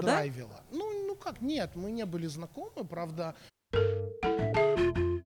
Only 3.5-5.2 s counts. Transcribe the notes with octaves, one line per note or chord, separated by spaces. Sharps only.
G2 A4 A#4
G3 E4 A4 F#5
A2 D4 E5
D3 G#4 E5 A5
E1 F4
F2 F4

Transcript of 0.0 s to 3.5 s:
драйвило. Ну, ну как, нет, мы не были знакомы, правда,